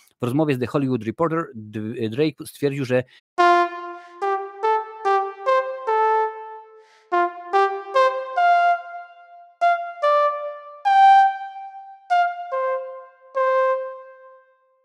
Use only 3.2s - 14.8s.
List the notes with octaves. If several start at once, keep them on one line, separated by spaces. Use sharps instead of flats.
F4
G4
A4
G4
C5
A4
F4
G4
C5
F5
F5
D5
G5
F5
C5
C5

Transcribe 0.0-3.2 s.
W rozmowie z The Hollywood Reporter Drake stwierdził, że